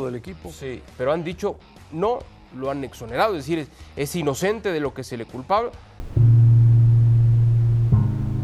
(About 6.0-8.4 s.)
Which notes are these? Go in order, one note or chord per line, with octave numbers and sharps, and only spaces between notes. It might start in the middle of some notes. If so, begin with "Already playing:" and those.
A#2 C#3
G#2 C3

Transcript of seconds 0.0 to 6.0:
del equipo. Sí, pero han dicho no, lo han exonerado, es decir, es, es inocente de lo que se le culpaba.